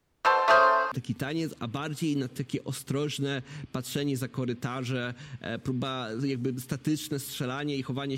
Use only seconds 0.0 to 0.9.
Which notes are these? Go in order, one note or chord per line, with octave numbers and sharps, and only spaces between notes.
B2 A4 C5
A3 C#4 G#4 C5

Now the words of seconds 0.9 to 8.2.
taki taniec, a bardziej na takie ostrożne patrzenie za korytarze, próba jakby statyczne strzelanie i chowanie